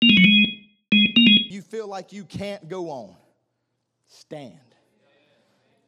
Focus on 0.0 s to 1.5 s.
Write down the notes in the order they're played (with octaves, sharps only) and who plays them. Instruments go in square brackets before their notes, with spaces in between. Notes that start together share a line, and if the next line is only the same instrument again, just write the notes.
[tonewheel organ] A#3
G#3
F#3
G#3
G#3
A#3
G#3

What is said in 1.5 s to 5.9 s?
you feel like you can't go on, stand